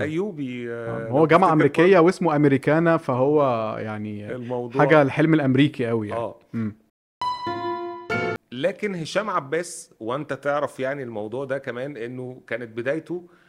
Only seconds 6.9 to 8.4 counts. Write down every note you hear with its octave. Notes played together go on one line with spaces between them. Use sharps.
B5
F4
B2 F3 A4 F6 C#7